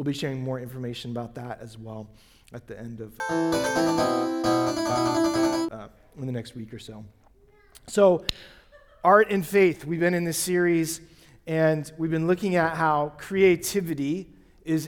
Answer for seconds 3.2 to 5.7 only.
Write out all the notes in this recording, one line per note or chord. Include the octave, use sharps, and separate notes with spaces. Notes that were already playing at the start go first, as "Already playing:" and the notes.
Already playing: A4 C5
E3
C3 B4 D5
A4 C5
E3 C4 E4
D4
B2 C4 E4
B2 C4 E4
D4
E4
B2 D4
E4
D4
E4
D4
C3 E4
D4
E4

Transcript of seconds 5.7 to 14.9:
uh, in the next week or so. So, art and faith, we've been in this series and we've been looking at how creativity is